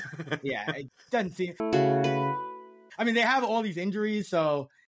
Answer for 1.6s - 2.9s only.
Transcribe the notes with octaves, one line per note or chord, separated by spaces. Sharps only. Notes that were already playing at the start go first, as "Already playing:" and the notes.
Already playing: A3 E4
C#3 F#4
B4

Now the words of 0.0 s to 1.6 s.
I- yeah, it doesn't seem.